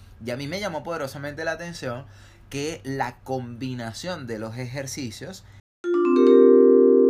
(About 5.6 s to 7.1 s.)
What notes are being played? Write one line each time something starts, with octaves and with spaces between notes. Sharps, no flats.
F4
D4
C4
G4 A#4
G4 A#4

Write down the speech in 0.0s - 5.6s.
y a mí me llamó poderosamente la atención que la combinación de los ejercicios,